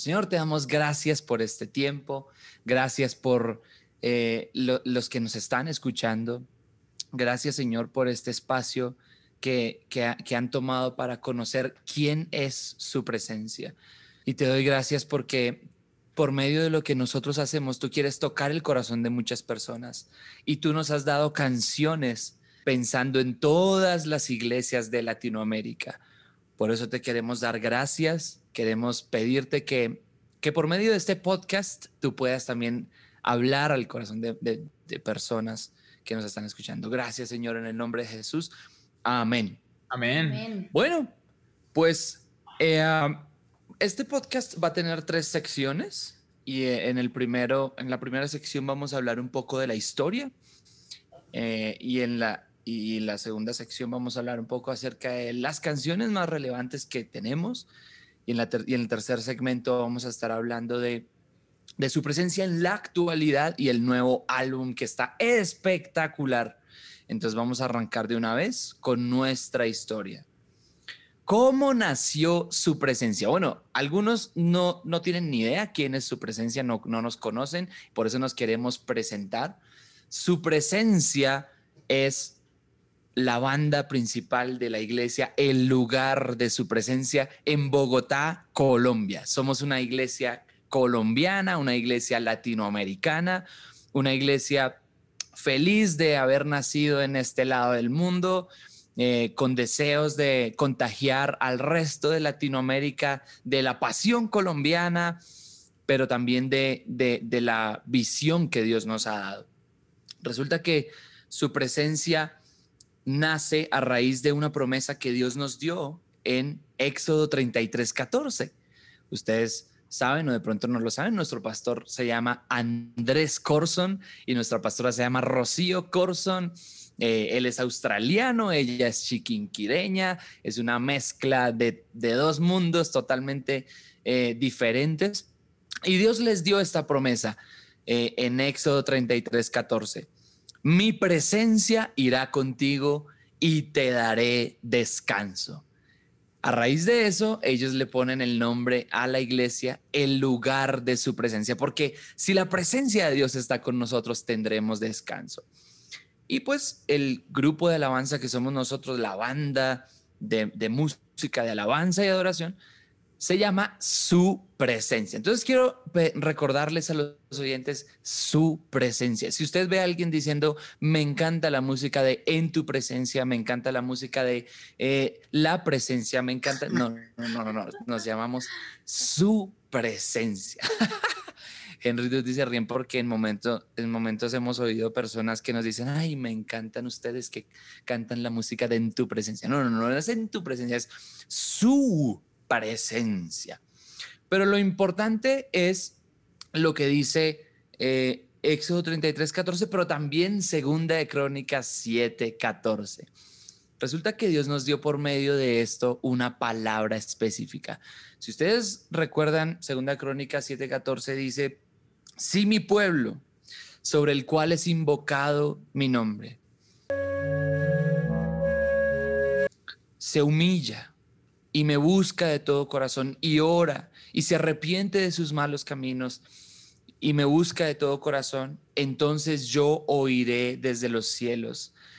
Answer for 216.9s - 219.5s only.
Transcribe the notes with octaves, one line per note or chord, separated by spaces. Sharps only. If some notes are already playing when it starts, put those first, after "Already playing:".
Already playing: F#2 C#5
D3
E3
D2
D2 C#5
C#3
F#3